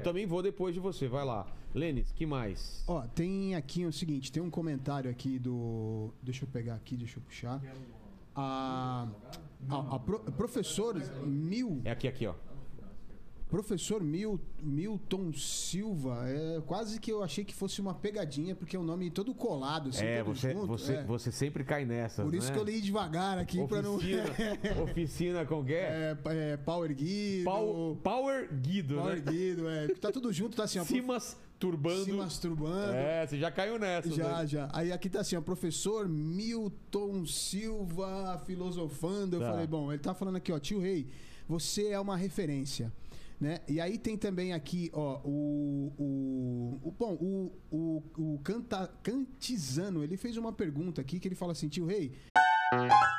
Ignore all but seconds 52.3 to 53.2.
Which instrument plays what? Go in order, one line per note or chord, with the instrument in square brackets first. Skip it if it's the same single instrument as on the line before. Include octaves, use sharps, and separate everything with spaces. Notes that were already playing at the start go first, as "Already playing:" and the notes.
[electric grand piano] F#5 A5 F#6 G6
B2
G5 G#5 C6
E6 F#6 G#6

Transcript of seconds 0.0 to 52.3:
também vou depois de você. Vai lá. Lênis, que mais? Ó, tem aqui o seguinte: tem um comentário aqui do. Deixa eu pegar aqui, deixa eu puxar. A, a, a pro, professor Mil. É aqui, aqui, ó. Professor Mil, Milton Silva, é, quase que eu achei que fosse uma pegadinha, porque é um nome todo colado, assim, é, você, junto. Você, é. você sempre cai nessa. Por isso né? que eu li devagar aqui para não. oficina com quê? É, é, Power Guido. Power, Power Guido, Power né? Guido, é. Tá tudo junto, tá assim, ó. Simas turbando. Se masturbando. É, você já caiu nessa. Já, né? já. Aí aqui tá assim, ó, professor Milton Silva filosofando. Eu tá. falei, bom, ele tá falando aqui, ó, tio Rei, você é uma referência. Né? E aí tem também aqui, ó, o. o, o bom, o, o, o Canta, Cantizano, ele fez uma pergunta aqui que ele fala assim, tio Rei,